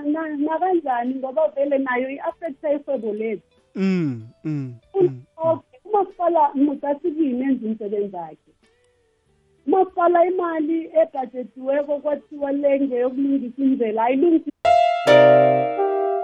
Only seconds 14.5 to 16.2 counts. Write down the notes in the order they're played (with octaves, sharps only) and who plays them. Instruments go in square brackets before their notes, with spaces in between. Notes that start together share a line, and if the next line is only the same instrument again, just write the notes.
[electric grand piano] E5 F5
[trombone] C3 [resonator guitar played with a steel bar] D#4 A#4 D5
[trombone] G4